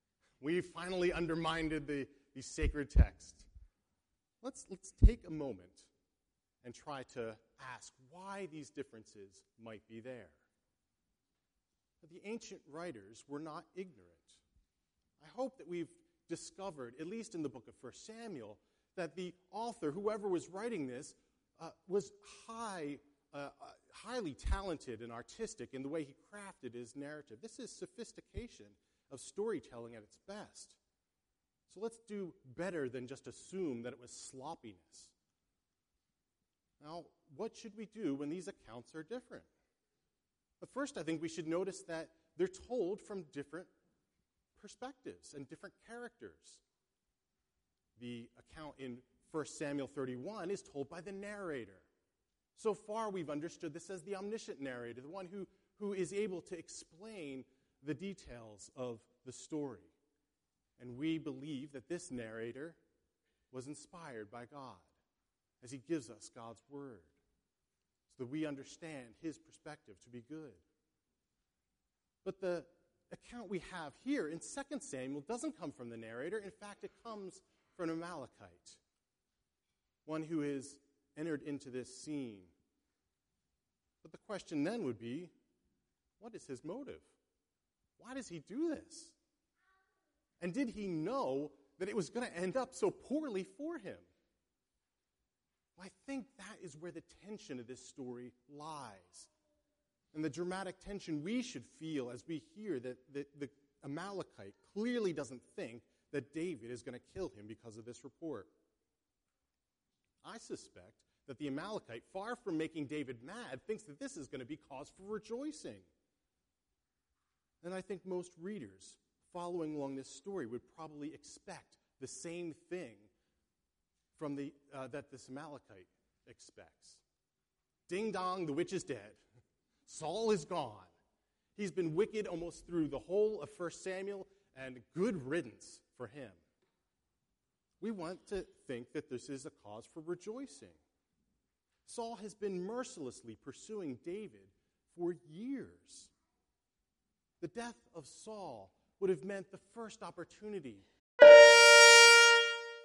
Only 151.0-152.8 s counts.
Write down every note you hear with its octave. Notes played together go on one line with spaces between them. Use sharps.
A#4 D5